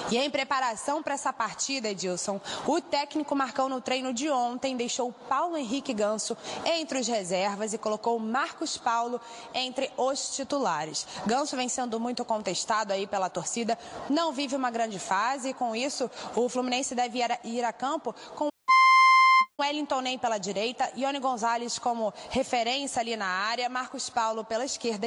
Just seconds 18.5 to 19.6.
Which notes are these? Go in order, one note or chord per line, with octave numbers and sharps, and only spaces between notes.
C6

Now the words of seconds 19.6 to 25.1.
Wellington Ney pela direita, Ione Gonzalez como referência ali na área, Marcos Paulo pela esquerda